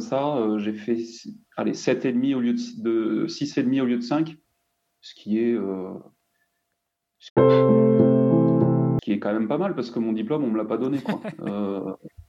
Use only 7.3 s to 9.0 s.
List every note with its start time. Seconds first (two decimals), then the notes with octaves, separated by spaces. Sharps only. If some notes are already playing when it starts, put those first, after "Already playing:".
7.37 C3 A4 C5
7.69 A3
7.99 C3
8.31 E3
8.61 C3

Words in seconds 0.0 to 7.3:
ça, j'ai fait allez, 7,5 au lieu de, de 6,5 au lieu de 5, ce qui est ce